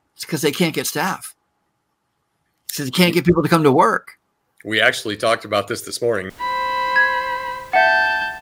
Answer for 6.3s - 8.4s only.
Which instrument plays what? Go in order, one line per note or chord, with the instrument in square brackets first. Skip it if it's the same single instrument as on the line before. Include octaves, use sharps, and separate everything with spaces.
[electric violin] C5 B5
[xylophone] G#6
[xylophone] E5 F#5 [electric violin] A5 G6